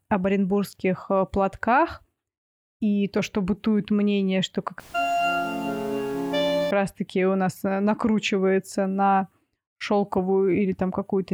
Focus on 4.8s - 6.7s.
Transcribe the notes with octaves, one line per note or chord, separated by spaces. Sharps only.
C#4 F5
F3
A3
C#3
C#4
F3
D4 D5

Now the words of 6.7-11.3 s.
раз-таки у нас э, накручивается на шелковую или там какую-то